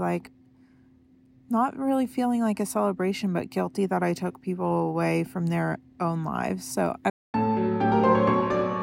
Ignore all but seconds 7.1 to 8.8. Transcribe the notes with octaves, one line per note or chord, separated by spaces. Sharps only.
A2 A4 A5
F#3
A2 G4 G5
A#4 A#5
F#3 C5 C6
C#5 C#6
B2 C#5 C#6
F#3 D5 D6